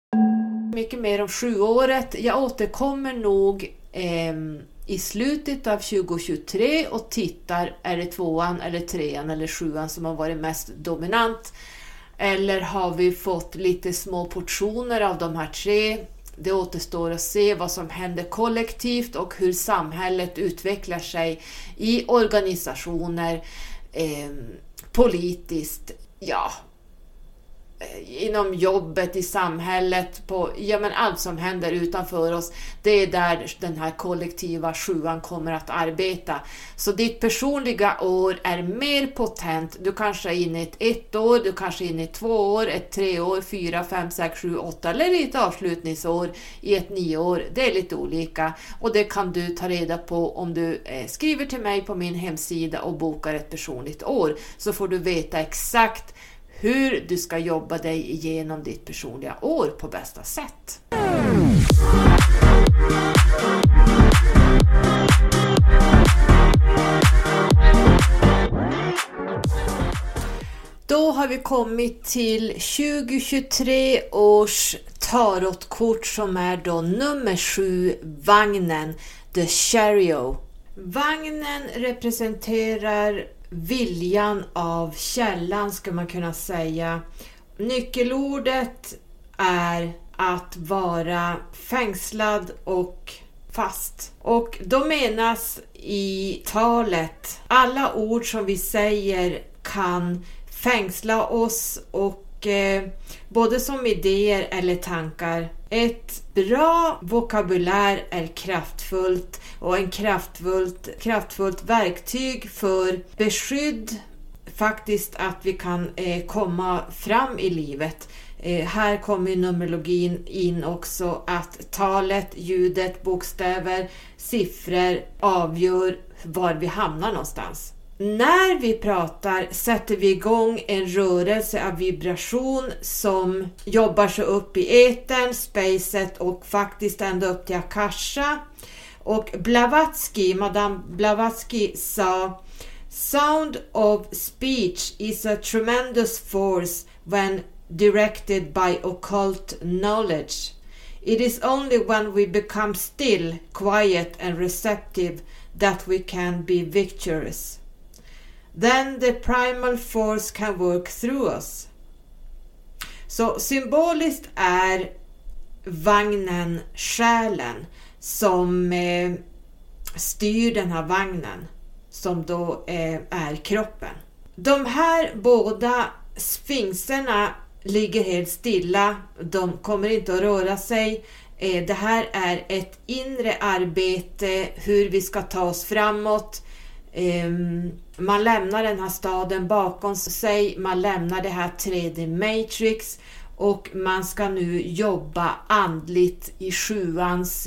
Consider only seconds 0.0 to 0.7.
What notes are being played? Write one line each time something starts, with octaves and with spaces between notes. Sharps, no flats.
A3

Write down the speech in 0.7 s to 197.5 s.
mycket mer om sjuåret. Jag återkommer nog ehm, i slutet av 2023 och tittar, är det tvåan eller trean eller sjuan som har varit mest dominant? Eller har vi fått lite små portioner av de här tre? Det återstår att se vad som händer kollektivt och hur samhället utvecklar sig i organisationer, eh, politiskt, ja, Eh, inom jobbet, i samhället, på ja, men allt som händer utanför oss. Det är där den här kollektiva sjuan kommer att arbeta. Så ditt personliga år är mer potent. Du kanske är inne i ett ett år, du kanske är inne i två år, ett tre år, fyra, fem, sex, sju, åtta eller i ett avslutningsår i ett nio år. Det är lite olika och det kan du ta reda på om du eh, skriver till mig på min hemsida och bokar ett personligt år så får du veta exakt hur du ska jobba dig igenom ditt personliga år på bästa sätt. Då har vi kommit till 2023 års tarotkort som är då nummer 7, vagnen, The Chariot. Vagnen representerar viljan av källan skulle man kunna säga. Nyckelordet är att vara fängslad och fast. Och då menas i talet alla ord som vi säger kan fängsla oss och eh, både som idéer eller tankar. Ett bra vokabulär är kraftfullt och en kraftfullt, kraftfullt verktyg för beskydd, faktiskt att vi kan eh, komma fram i livet. Eh, här kommer numerologin in också att talet, ljudet, bokstäver, siffror avgör var vi hamnar någonstans. När vi pratar sätter vi igång en rörelse av vibration som jobbar sig upp i etern, spacet och faktiskt ända upp till Akasha. Och Blavatsky, Madame Blavatsky sa Sound of speech is a tremendous force when directed by occult knowledge. It is only when we become still, quiet and receptive that we can be victorious. Then the primal force can work through us. Så symboliskt är vagnen själen som eh, styr den här vagnen som då eh, är kroppen. De här båda sfinxerna ligger helt stilla, de kommer inte att röra sig. Eh, det här är ett inre arbete, hur vi ska ta oss framåt. Ehm, man lämnar den här staden bakom sig, man lämnar det här 3D Matrix och man ska nu jobba andligt i sjuans